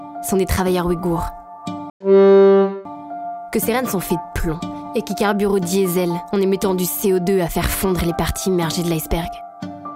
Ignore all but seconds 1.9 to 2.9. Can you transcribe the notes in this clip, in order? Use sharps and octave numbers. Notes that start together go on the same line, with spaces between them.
G3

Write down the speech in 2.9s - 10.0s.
que ces rennes sont faites de plomb et qui carburent au diesel en émettant du CO2 à faire fondre les parties immergées de l'iceberg.